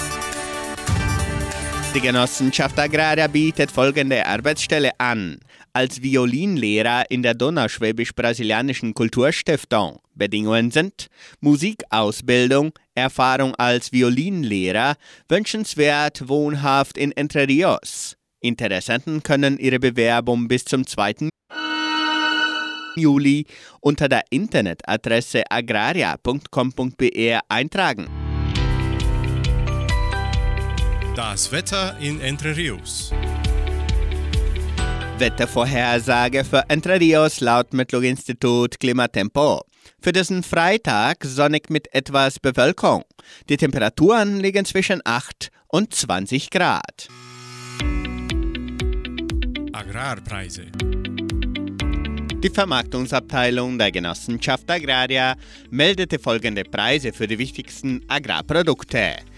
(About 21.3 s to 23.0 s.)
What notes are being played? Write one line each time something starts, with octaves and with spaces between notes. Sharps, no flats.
D#4 E6 F#6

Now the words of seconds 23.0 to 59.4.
Juli unter der Internetadresse agraria.com.br eintragen. Das Wetter in Entre Rios. Wettervorhersage für Entre Rios laut Metlog-Institut Klimatempo. Für diesen Freitag sonnig mit etwas Bewölkung. Die Temperaturen liegen zwischen 8 und 20 Grad. Agrarpreise. Die Vermarktungsabteilung der Genossenschaft Agraria meldete folgende Preise für die wichtigsten Agrarprodukte.